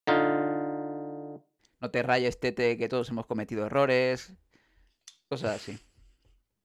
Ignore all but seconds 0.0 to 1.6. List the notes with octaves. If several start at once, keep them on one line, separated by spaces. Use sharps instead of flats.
D3 D#4 F4